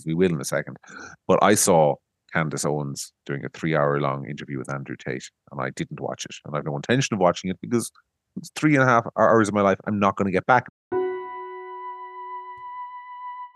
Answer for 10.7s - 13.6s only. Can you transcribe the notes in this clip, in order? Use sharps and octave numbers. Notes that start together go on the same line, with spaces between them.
F#4 B5